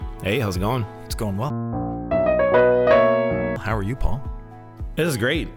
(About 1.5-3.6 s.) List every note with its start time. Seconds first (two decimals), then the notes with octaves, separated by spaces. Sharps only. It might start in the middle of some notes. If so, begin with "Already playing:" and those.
Already playing: A#2
1.72 A#1
2.11 B1 E5
2.26 D#5
2.39 C#5
2.51 B2 B4 D#5
2.87 D#5
2.90 A#3 C#5 E5
3.30 B1